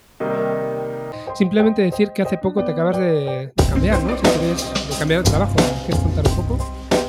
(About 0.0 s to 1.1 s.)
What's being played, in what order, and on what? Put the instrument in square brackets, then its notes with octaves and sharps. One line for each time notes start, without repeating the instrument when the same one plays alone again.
[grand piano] C3 D#3 G3 A#3 D#4